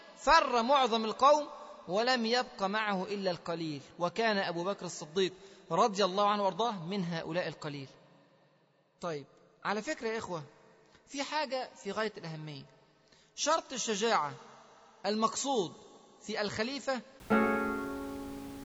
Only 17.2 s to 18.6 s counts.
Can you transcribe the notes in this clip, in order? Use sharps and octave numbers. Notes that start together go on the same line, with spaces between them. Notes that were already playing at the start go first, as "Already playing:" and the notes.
A3 C#4 F#4 G#4